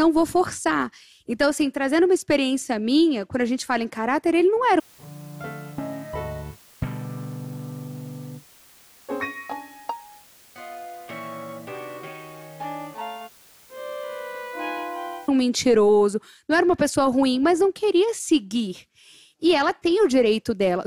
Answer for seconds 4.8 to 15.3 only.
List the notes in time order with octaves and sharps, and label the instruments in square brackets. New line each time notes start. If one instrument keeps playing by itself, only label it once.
[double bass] D3 F3
[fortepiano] A3 F5
[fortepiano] A2 [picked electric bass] C#4 [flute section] D#5
[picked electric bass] D2 [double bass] G#2 [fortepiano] F#4 A4 B5
[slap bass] B2 D3 G3
[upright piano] C4 G#4 C#5
C#6 A#6 D#7
[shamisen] C#4 D4 [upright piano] G#5
[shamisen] A#5
[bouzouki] B3 F4 D#5
[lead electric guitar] A#2 E3 [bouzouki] D#3 C#4 E5 [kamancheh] C#6
[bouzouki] C3 D#3 B3 [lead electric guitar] D4 [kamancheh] F#4 [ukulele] G4
[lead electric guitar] D#3 D#4 [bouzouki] C#4 [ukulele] G4 C#5
[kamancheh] D4 [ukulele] E4 D5 G#5
[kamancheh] A3 F5 [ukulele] A5 A#5
[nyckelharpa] C5 D5
[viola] B4
[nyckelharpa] D#4 G#5 [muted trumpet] F4
[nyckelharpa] G5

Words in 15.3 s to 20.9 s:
um mentiroso, não era uma pessoa ruim, mas não queria seguir. E ela tem o direito dela.